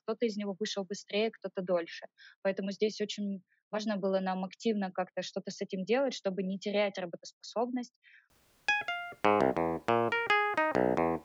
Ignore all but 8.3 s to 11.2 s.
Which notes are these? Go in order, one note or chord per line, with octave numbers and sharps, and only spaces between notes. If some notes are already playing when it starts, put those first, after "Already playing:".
G#5
F5
G#2
C2
E2
A#2
A#4
G#4
D#4
B1
E2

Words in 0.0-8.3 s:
Кто-то из него вышел быстрее, кто-то дольше. Поэтому здесь очень важно было нам активно как-то что-то с этим делать, чтобы не терять работоспособность,